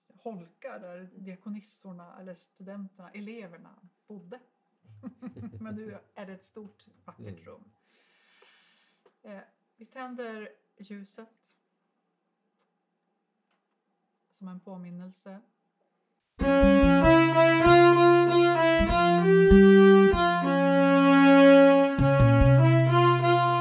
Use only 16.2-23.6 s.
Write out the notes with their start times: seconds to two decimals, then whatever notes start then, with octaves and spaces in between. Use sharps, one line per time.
16.41 F3 C#4
16.62 G3
16.83 F3
17.03 C#3 E4
17.34 E4
17.65 C#3 F4
17.96 F4
18.27 F4
18.59 E4
18.79 G3
18.89 F3 F4
19.20 G4
19.51 G3
20.13 F3 F4
20.44 C#4
21.99 C#3 C#4
22.20 A#2
22.41 C3
22.61 E4
22.91 F4
23.22 F4